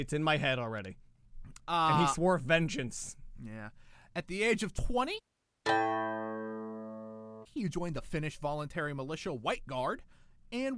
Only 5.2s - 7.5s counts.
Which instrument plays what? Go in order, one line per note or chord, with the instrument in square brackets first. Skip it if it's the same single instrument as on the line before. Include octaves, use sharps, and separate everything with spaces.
[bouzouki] A2 G5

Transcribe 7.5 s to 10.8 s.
he joined the Finnish voluntary militia White Guard and